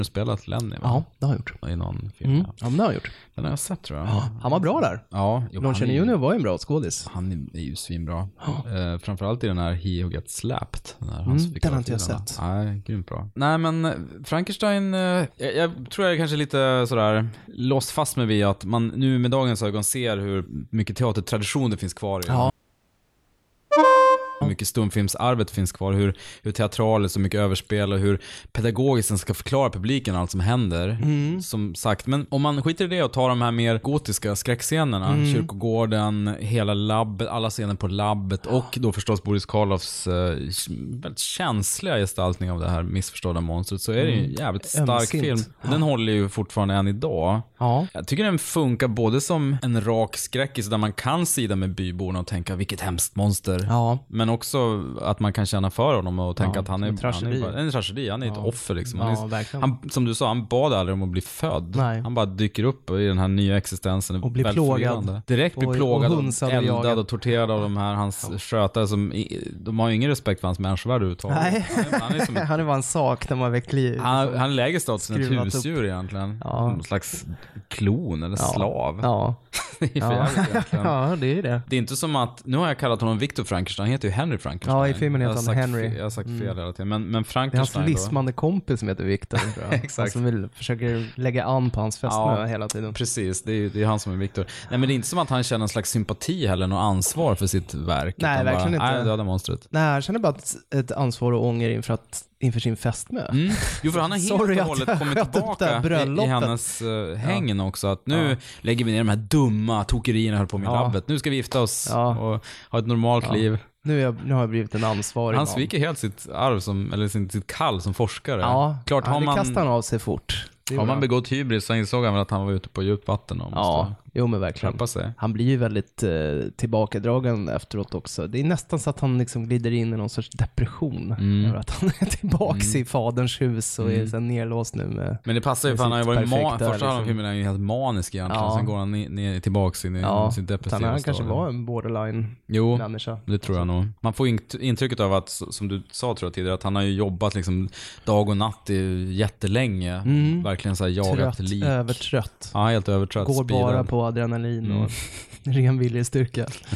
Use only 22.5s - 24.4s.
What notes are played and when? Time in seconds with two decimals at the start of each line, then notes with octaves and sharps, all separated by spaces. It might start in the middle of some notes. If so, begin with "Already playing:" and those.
23.72 D5
23.77 D#4
23.82 C5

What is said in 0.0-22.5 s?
spelat Lenny? Va? Ja, det har han gjort. I någon film. Mm. Ja. Ja, men det har han gjort. Den har jag sett tror jag. Han var bra där. Ja, jo, Lon han Chaney Jr. var ju en bra skådis. Han är- ju svinbra. Eh, framförallt i den här He Who Gets Slapped. Den, här, Mm, den har inte jag sett. Nej, grymt bra. Nej, men eh, Frankenstein, eh, jag, jag tror jag är kanske lite sådär låst fast mig vid att man nu med dagens ögon ser hur mycket teatertradition det finns kvar i Ja.